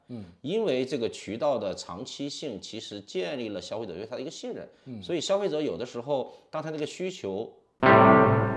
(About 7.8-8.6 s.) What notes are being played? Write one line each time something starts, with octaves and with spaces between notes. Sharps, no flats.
A2 C3 G3